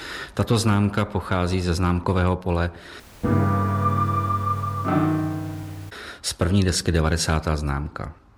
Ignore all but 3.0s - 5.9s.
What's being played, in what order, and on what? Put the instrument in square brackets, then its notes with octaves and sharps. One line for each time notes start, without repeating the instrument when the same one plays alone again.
[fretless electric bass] G2 [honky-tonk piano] C#3 E3 A#3 [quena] D6
[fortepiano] F#2 D3 D#3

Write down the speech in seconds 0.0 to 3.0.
Tato známka pochází ze známkového pole